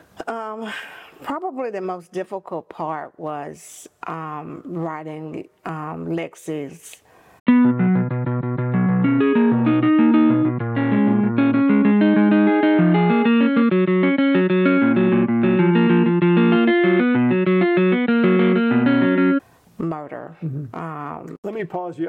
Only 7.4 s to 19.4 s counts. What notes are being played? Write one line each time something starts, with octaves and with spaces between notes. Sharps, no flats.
B3
B2
F#3
B2
B2
B2
B2
B2
F#3
B2
C#4
G#4
A#3
B2
D#4
D#4
A#3
D#4
B2
B2
A#2
C#4
G#3
A#2
A#2
C#4
C#4
G#3
G#3
D#4
G#3
D#4
G#4
D#4
F3
G#4
A#3
A#3
C#4
A#3
F#3
F#3
C#4
C#4
F#3
F#3
C#4
A#2
F#3
A#2
A#2
F#3
F3
A#3
F3
F3
F3
A#3
F4
F4
F#3
B3
B2
F#3
F#3
F4
F#3
B3
A#3
F#3
A#3
A#3
B2
C#4
F#3
C#4